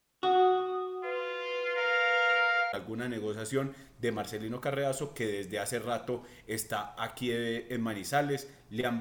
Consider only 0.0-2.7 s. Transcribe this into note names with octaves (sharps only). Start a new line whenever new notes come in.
F#4 D#6
F4 B4
A#4 F5